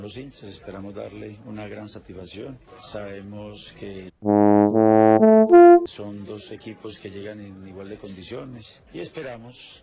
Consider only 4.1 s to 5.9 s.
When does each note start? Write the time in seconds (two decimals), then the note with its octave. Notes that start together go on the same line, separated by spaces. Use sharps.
4.25 G#2
4.73 A2
5.20 A3
5.51 F4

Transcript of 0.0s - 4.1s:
los hinchas. Esperamos darle una gran satisfacción. Sabemos que